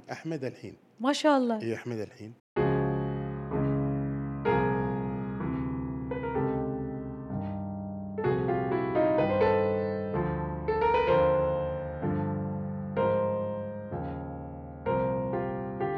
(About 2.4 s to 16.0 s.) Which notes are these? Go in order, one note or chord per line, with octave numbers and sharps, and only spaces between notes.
C#2 C#3 F3 F#4 G#4
C#2 C#3 E3
C2 A#2 F3 G#4 A#4
D2 C3 E3
B4
A#4
C#2 C3 D#3 G4 A4
G2 D#3
A4
C2 A#2 F3 F#4 G#4
F4 G4
E4 F#4
D#4 F4
G2 D#3 B4
C5
A4 B4
D2 D3 F3
A4
A#4
B4
D#2 D3 F3 A#4 C5
G2 D3 F3
G#2 F3 A#4 C5
D#2 C#3 F3
C2 A#2 F3 A#4 C5
F4 G4
D3 F4 G4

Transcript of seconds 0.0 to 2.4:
أحمد الحين. ما شاء الله. إي أحمد الحين.